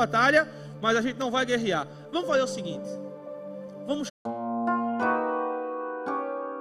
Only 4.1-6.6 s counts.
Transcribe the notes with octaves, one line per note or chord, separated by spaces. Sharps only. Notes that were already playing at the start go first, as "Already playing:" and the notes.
A#2
F4
D#4 F#4 G4 B4
C#4 G4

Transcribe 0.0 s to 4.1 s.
batalha, mas a gente não vai guerrear. Vamos fazer o seguinte: vamos